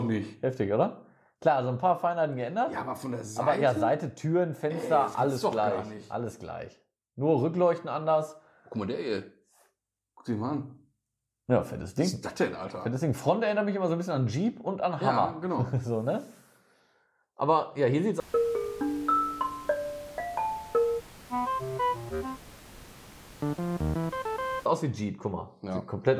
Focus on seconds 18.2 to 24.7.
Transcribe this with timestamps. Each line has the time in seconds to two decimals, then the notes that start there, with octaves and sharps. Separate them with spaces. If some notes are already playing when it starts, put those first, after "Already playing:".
18.34 A#4
18.55 G#4
18.81 D4
19.08 E6
19.41 C6
19.69 D5
20.18 F5
20.37 A5
20.75 A#4
21.31 B3
21.46 C5
21.60 C3
21.79 B4
21.94 A#2
22.10 D#2
22.23 C4
23.42 D3
23.58 F3
23.80 D#2
23.95 E3
24.12 C5
24.25 A4
24.38 C5